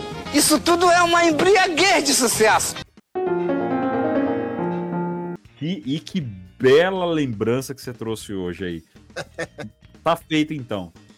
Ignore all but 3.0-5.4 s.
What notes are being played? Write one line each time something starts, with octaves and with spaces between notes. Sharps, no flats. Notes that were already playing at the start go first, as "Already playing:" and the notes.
F#4
F3 F4
C#4
A#2
C4
C4
A#2 A#3
D#4
C#4
A#2
F3
F3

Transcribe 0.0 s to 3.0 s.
Isso tudo é uma embriaguez de sucesso.